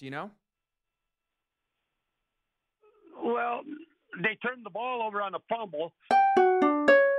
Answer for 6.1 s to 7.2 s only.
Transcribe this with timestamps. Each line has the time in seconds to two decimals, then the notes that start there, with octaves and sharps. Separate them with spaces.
6.11 G5
6.37 F#4
6.62 D4
6.88 C#5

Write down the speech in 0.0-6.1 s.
Do you know? Well, they turned the ball over on a fumble,